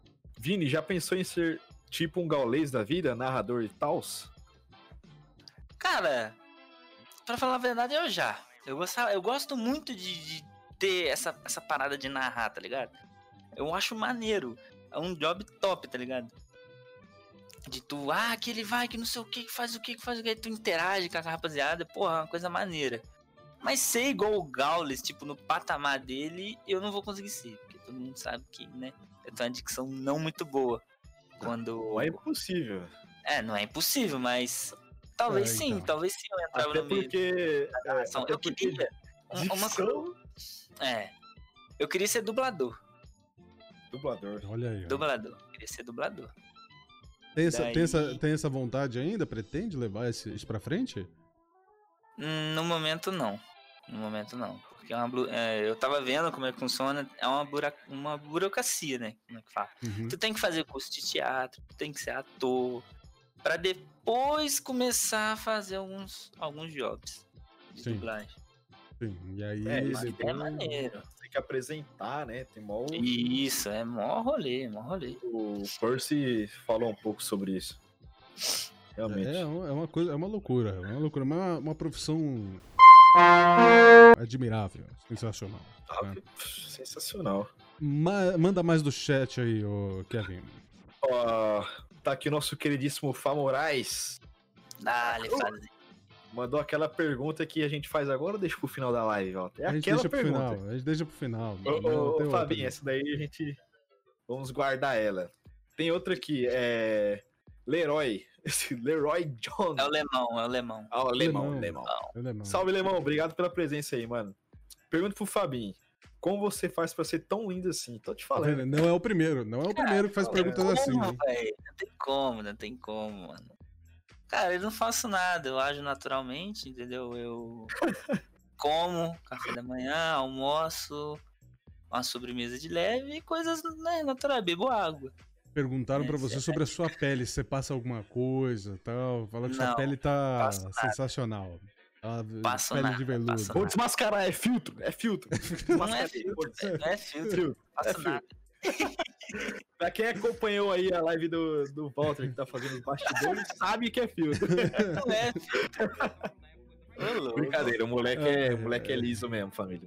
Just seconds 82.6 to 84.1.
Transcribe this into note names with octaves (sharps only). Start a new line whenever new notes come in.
C6
F3
A#3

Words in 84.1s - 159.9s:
admirável, sensacional. Ah, né? Sensacional. Ma manda mais do chat aí, ô Kevin. Ó, tá aqui o nosso queridíssimo Fá Moraes. Dale, uh, Mandou aquela pergunta que a gente faz agora ou deixa pro final da live, ó? É a gente aquela deixa pergunta. Pro final, a gente deixa pro final. Ô, ô, ô Fabinho, essa daí a gente. Vamos guardar ela. Tem outra aqui, é. Leroy. Esse Leroy Jones. É o Lemão, é o Lemão. Ah, o Lemão, Lemão. Lemão. Salve, Lemão. Obrigado pela presença aí, mano. Pergunta pro Fabinho. Como você faz pra ser tão lindo assim? Tô te falando. Não é o primeiro, não é o primeiro que faz perguntas como, assim. Véio? Não tem como, não tem como, mano. Cara, eu não faço nada, eu ajo naturalmente, entendeu? Eu como café da manhã, almoço, uma sobremesa de leve e coisas né, naturais, bebo água. Perguntaram é, para você sobre a sua pele, se você passa alguma coisa tal. Fala que não, sua pele tá sensacional. A passo pele nada, de veludo. Vou desmascarar, é filtro, é filtro. Não é filtro, não é filtro. Passo é filtro. nada. pra quem acompanhou aí a live do, do Walter que tá fazendo os bastidores, sabe que é filtro. Não é filtro. Brincadeira, o moleque é, o moleque é liso mesmo, família.